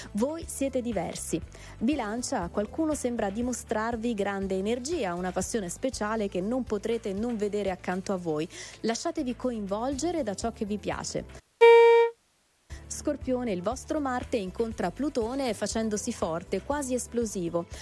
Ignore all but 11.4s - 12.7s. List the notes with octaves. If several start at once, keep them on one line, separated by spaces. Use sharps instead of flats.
A#4